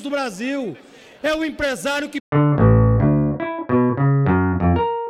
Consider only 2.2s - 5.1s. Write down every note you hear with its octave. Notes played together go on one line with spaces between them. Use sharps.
D3
A1
D2
E4
B2
C#3
F#2
F2
A#4